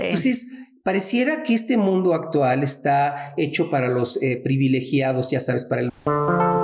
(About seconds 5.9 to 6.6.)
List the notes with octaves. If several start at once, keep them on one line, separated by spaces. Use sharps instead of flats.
D3
F3
A4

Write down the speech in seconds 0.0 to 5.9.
Entonces, Pareciera que este mundo actual está hecho para los eh, privilegiados, ya sabes, para el